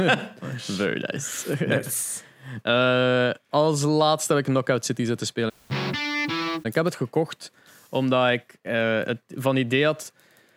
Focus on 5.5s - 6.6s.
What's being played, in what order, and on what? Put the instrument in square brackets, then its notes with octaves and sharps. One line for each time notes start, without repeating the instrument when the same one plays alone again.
[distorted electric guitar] C#2 F#3
D4
E3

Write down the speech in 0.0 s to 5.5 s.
Very nice. nice. Eh, als laatste heb ik Knockout City zitten spelen.